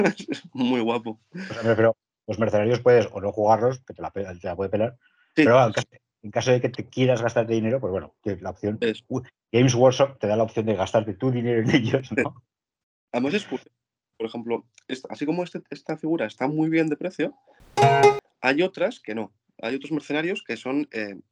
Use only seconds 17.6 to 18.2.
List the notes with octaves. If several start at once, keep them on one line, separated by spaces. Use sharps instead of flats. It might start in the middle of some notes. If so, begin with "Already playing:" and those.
G#4
C#3 A#4
G#4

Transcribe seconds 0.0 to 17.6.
es muy guapo. O sea, me refiero, los mercenarios puedes o no jugarlos, que te la, pe- te la puede pelar. Sí. Pero en caso, en caso de que te quieras gastarte dinero, pues bueno, la opción. Es- Games Workshop te da la opción de gastarte tu dinero en ellos, ¿no? Además es. Por ejemplo, esta- así como este- esta figura está muy bien de precio,